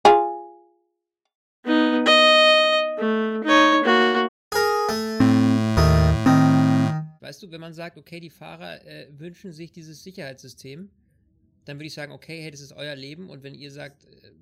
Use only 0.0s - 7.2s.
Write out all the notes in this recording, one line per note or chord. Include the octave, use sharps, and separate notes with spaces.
F4 G#4
B3 D#4
D#5
A3
D#4 C#5
A#3 F#4
G#4 A#4
A3
A2 C4
D#2 D#3 A3
D#3 C4